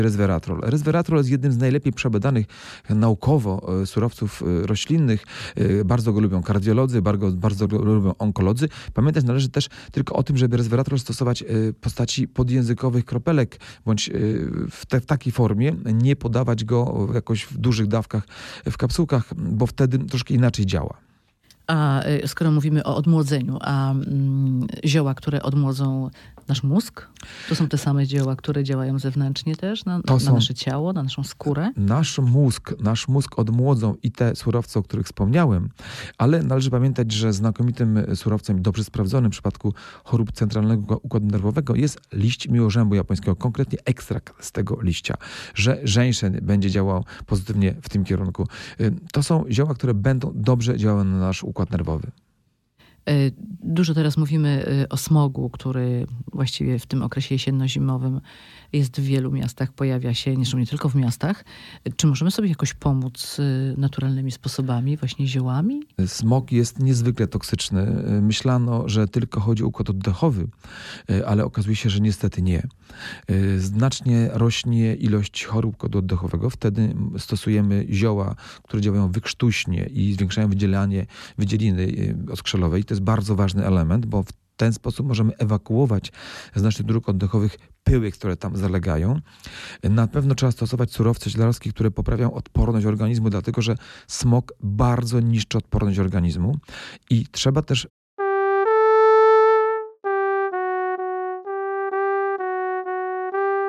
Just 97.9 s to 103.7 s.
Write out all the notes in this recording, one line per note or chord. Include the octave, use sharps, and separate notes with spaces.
G4
A4
G4
F#4
F#4
G4
G4
F#4
F#4
G4